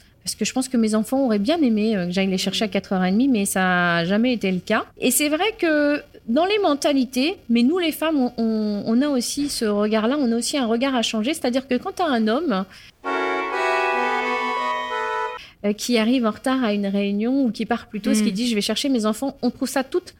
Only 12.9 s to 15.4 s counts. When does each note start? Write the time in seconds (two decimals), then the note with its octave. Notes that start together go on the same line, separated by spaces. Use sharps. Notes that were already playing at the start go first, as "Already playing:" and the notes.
13.05 C#4 E4 F#4 A4 A#4
13.51 F#4 G4 B4 E5 G#5
13.95 B3 A4
14.25 B5 C#6
14.59 D#5
14.91 A4 B4